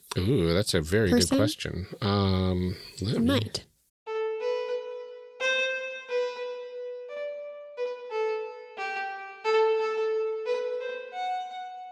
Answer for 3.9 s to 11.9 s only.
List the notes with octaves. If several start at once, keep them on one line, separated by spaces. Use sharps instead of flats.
A4
B4
C5
B4
D5
B4
A4
G4
A4
A4
B4
C5
F#5